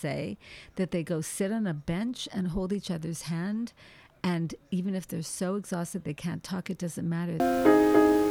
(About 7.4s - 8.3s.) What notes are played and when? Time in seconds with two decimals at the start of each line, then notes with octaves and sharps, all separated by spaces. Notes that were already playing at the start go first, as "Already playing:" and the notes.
Already playing: C4 F4
7.65 D#4 G#4
7.94 D#4 G#4